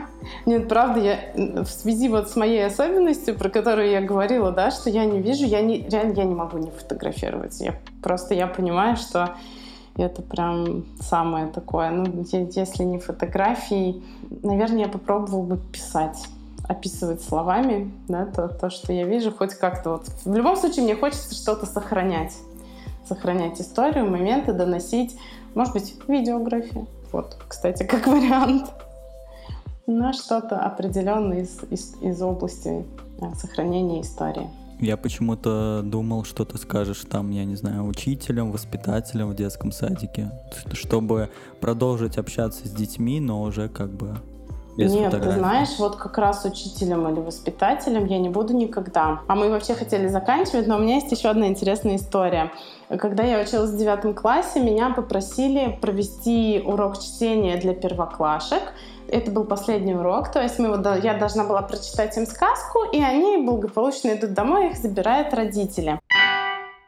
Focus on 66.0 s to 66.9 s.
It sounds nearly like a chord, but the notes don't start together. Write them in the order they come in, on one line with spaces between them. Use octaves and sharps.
B5 G4 F#5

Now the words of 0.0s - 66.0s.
Нет, правда, я в связи вот с моей особенностью, про которую я говорила, да, что я не вижу, я не, реально я не могу не фотографировать. Я просто я понимаю, что это прям самое такое. Ну, если не фотографии, наверное, я попробовала бы писать описывать словами, да, то, то, что я вижу, хоть как-то вот. В любом случае, мне хочется что-то сохранять. Сохранять историю, моменты, доносить. Может быть, видеография. Вот, кстати, как вариант на что-то определенное из, из, из области э, сохранения истории. Я почему-то думал, что ты скажешь там, я не знаю, учителем, воспитателем в детском садике, чтобы продолжить общаться с детьми, но уже как бы без Нет, фотографий. ты знаешь, вот как раз учителем или воспитателем я не буду никогда. А мы вообще хотели заканчивать, но у меня есть еще одна интересная история. Когда я училась в девятом классе, меня попросили провести урок чтения для первоклашек– это был последний урок, то есть мы вот, я должна была прочитать им сказку, и они благополучно идут домой, их забирают родители.